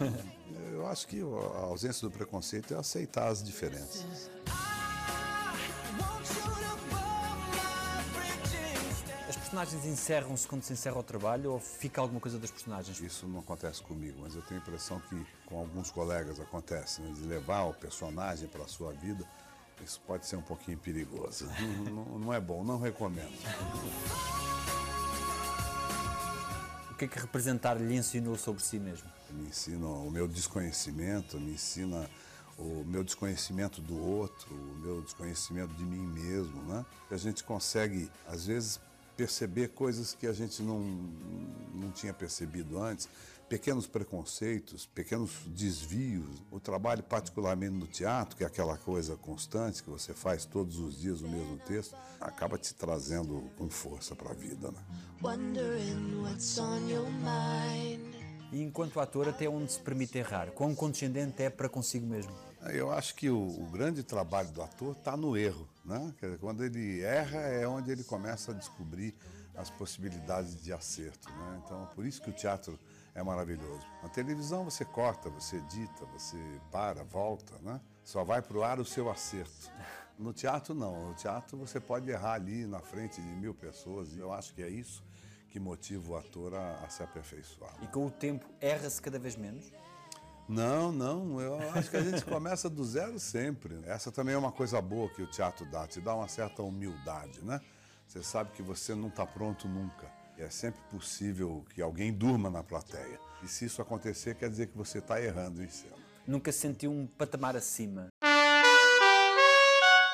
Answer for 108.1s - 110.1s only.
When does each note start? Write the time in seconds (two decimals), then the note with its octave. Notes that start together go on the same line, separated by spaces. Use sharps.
108.23 D4
108.63 B4
109.01 G4
109.37 C#5
109.82 F#5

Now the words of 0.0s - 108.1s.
Eu acho que a ausência do preconceito é aceitar as diferenças. Personagens encerram-se quando se encerra o trabalho ou fica alguma coisa das personagens? Isso não acontece comigo, mas eu tenho a impressão que com alguns colegas acontece, né? de levar o personagem para a sua vida. Isso pode ser um pouquinho perigoso. Não, não- é bom, não recomendo. O que é que representar lhe ensinou sobre si mesmo? Me ensina o meu desconhecimento, me ensina o meu desconhecimento do outro, o meu desconhecimento de mim mesmo, né? A gente consegue, às vezes, perceber coisas que a gente não, não tinha percebido antes, pequenos preconceitos, pequenos desvios. O trabalho, particularmente no teatro, que é aquela coisa constante que você faz todos os dias o mesmo texto, acaba te trazendo com força para a vida, né? E enquanto ator, até onde se permite errar? Quão condescendente é para consigo mesmo? Eu acho que o, o grande trabalho do ator está no erro. Né? Dizer, quando ele erra é onde ele começa a descobrir as possibilidades de acerto. Né? Então, por isso que o teatro é maravilhoso. Na televisão você corta, você edita, você para, volta. Né? Só vai para o ar o seu acerto. No teatro, não. No teatro você pode errar ali na frente de mil pessoas. E eu acho que é isso que motiva o ator a, a se aperfeiçoar. E com o tempo, erra-se cada vez menos? Não, não, eu acho que a gente começa do zero sempre. Essa também é uma coisa boa que o teatro dá, te dá uma certa humildade, né? Você sabe que você não está pronto nunca. É sempre possível que alguém durma na plateia. E se isso acontecer, quer dizer que você está errando em cena. Nunca sentiu um patamar acima?